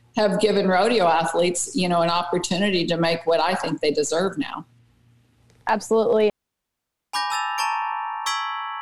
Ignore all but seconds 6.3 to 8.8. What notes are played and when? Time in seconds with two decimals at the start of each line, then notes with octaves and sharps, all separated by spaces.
7.13 G#5 B5 D6 G6 A#6
7.30 A5 E6 A6 F7
7.58 A5 A#5 C#6 A6 D7
8.26 C#6 E6 G#6 B6 D7 F#7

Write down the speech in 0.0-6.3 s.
have given rodeo athletes, you know, an opportunity to make what I think they deserve now. Absolutely.